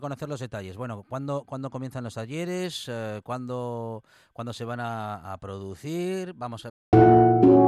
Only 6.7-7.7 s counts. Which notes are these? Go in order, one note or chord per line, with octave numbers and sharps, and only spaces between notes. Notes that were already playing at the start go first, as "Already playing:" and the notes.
A#2 E4 A4 F#5
C#4 F#4 G4